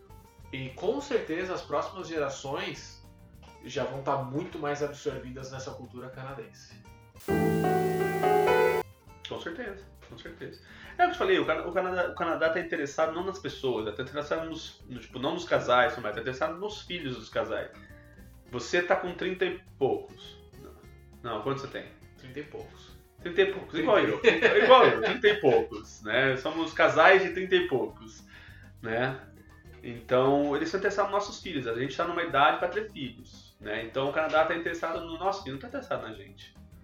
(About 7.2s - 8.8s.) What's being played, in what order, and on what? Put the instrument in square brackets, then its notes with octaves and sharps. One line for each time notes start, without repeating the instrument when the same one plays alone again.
[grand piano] G2 E3 A3 G4
F#4
G4
F#4 G#4
A4 B4